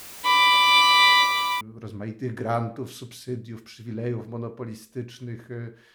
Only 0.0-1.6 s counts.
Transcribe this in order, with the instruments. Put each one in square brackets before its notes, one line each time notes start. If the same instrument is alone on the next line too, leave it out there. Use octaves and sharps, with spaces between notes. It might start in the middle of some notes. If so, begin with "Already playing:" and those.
[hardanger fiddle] B5 D6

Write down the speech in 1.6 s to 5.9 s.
rozmaitych grantów, subsydiów, przywilejów monopolistycznych, e,